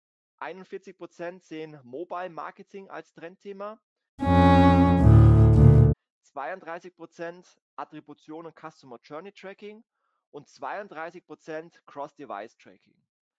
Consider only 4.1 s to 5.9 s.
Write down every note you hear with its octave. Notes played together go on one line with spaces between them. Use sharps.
F2 C#4
D2 A2
D2 A#2